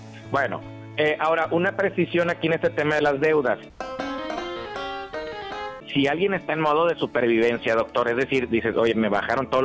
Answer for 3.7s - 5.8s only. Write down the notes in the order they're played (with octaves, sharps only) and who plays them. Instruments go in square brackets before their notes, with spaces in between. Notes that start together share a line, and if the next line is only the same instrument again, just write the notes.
[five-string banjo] C4
[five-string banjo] C4 [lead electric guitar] C#4
[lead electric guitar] D#4
[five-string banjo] A#3
[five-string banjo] C4 [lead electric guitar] F4
[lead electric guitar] A#4
G#4
[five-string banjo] C#4 [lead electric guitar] G4
[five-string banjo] D#4 [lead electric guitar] A#4
[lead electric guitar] A#4
G#4
G4
[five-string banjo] C4 [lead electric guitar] G#4